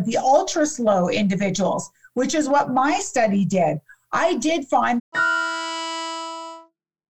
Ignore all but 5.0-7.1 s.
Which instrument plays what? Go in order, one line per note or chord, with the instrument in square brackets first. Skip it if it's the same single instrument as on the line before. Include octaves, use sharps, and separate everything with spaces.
[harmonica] E4 [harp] F6 F#6 A#6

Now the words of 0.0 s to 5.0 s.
the ultra slow individuals, which is what my study did. I did find